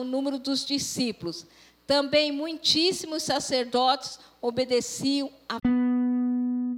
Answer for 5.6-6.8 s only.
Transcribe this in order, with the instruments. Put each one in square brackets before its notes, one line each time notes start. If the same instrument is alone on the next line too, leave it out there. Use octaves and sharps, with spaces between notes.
[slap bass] B3